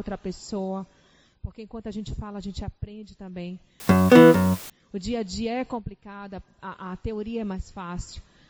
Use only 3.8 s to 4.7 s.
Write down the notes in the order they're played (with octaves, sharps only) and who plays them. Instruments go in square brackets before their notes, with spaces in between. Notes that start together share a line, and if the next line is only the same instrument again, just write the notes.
[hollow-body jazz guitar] F#2
E3 B3
F#2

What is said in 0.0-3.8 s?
outra pessoa. Porque enquanto a gente fala, a gente aprende também.